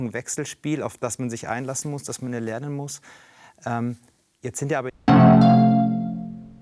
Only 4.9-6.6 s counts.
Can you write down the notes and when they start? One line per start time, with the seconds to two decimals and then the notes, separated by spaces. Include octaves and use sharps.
5.08 C3 F3 A3 C#4 F#5
5.41 F5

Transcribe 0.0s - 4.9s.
ein Wechselspiel, auf das man sich einlassen muss, das man lernen muss. Ähm, jetzt sind ja aber